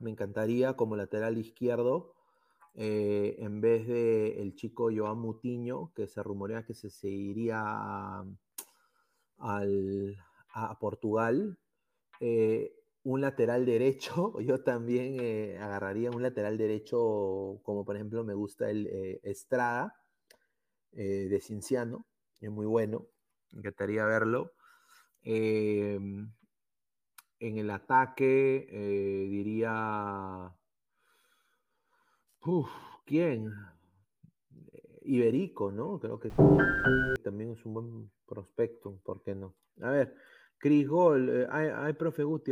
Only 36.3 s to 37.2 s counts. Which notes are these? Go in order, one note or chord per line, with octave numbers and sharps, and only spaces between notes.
F1 D2
F6 G6 A6
C3 F#6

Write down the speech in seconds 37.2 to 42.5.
también es un buen prospecto, ¿por qué no? A ver, Cris Gol, eh, ay, ay, profe Guti,